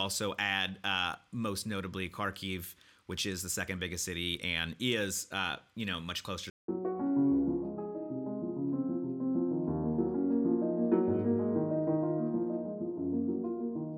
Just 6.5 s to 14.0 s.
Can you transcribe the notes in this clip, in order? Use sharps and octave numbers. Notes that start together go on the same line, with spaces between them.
F#3
F#4
C#4
C#3
C#2
F3
G#3
G#4
D#4
C3
G#3
F3
C#3
C4
F3
C3
C4
F3
D#3
D#2
A#3
F#3
C#4
A#3
F3
D#4
A#3
F#3
G#2
A#3
G#3
D#3
D#4
D#3
F4
A#3
F3
D#4
G#3
F3
F#2
A#3
F#3
F4
A#3
D#3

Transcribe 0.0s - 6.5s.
also add, uh, most notably, Kharkiv, which is the second biggest city and is, uh, you know, much closer